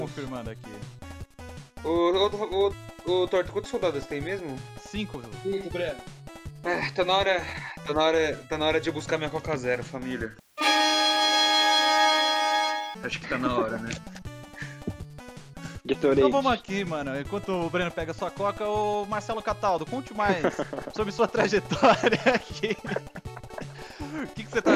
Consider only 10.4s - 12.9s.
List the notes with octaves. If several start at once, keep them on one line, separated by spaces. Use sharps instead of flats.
D#4 G#5